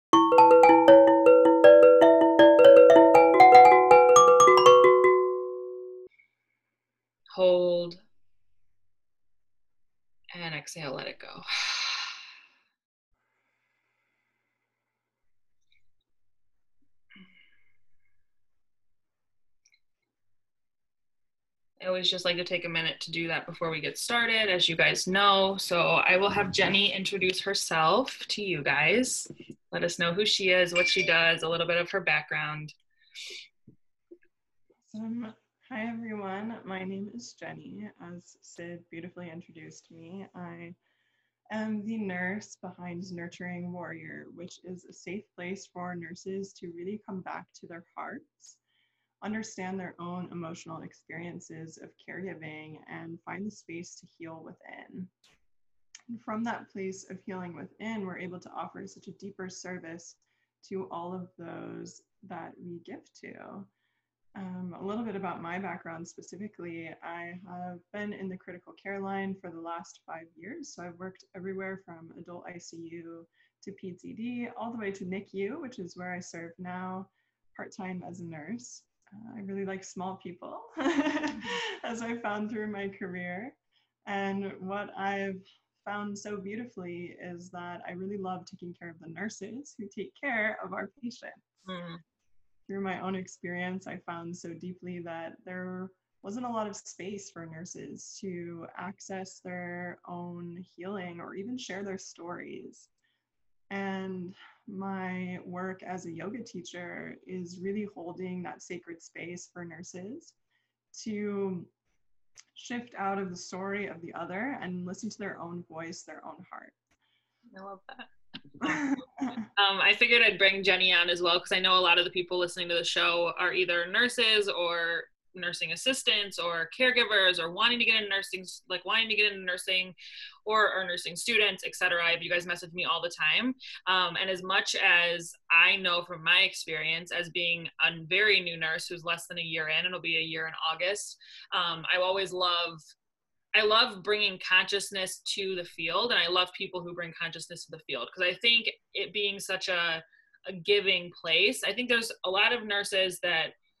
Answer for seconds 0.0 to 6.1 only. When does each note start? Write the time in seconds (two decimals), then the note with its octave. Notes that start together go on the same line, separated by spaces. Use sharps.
0.13 E4 C#6
0.32 B4
0.38 A5
0.51 B4
0.63 G#5
0.69 E4
0.88 E4 C#5
1.08 E4
1.26 B4
1.45 E4
1.64 B4 D5
1.83 B4
2.01 E4 E5
2.21 E4
2.39 E4 D5
2.59 B4
2.65 C#5
2.77 B4
2.90 E5
2.96 E4
3.14 B4 G#5
3.34 F#4
3.40 F#5
3.52 B4 F#5
3.65 G#5
3.72 F#4
3.91 B4 G#5
4.09 B4
4.16 D6
4.28 B4
4.40 D6
4.47 F#4
4.57 B5
4.66 B4 C#6
4.84 F#4
5.04 F#4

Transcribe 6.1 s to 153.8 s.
Hold and exhale, let it go. I always just like to take a minute to do that before we get started, as you guys know. So I will have Jennie introduce herself to you guys. Let us know who she is, what she does, a little bit of her background. Um, Hi everyone, my name is Jennie. As Syd beautifully introduced me, I am the nurse behind Nurturing Warrior, which is a safe place for nurses to really come back to their hearts, understand their own emotional experiences of caregiving, and find the space to heal within. And from that place of healing within, we're able to offer such a deeper service to all of those that we give to. Um, a little bit about my background specifically. I have been in the critical care line for the last five years. So I've worked everywhere from adult ICU to PCD, all the way to NICU, which is where I serve now part time as a nurse. Uh, I really like small people, as I found through my career. And what I've found so beautifully is that I really love taking care of the nurses who take care of our patients. Mm through my own experience, I found so deeply that there wasn't a lot of space for nurses to access their own healing or even share their stories. And my work as a yoga teacher is really holding that sacred space for nurses to shift out of the story of the other and listen to their own voice, their own heart. I love that um, I figured I'd bring Jenny on as well because I know a lot of the people listening to the show are either nurses or nursing assistants or caregivers or wanting to get into nursing like wanting to get into nursing or are nursing students etc you guys message me all the time. Um, and as much as i know from my experience as being a very new nurse who's less than a year in and it'll be a year in august um, i always love I love bringing consciousness to the field, and I love people who bring consciousness to the field because I think it being such a, a giving place, I think there's a lot of nurses that